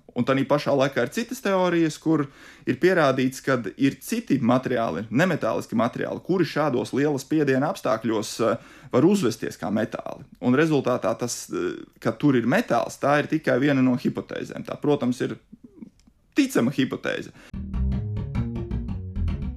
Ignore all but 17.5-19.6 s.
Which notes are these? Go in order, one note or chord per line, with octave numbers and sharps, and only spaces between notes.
D#1
C2
G#2
C#3
A#2
F4
A#1
F#2
E1
C#2
B3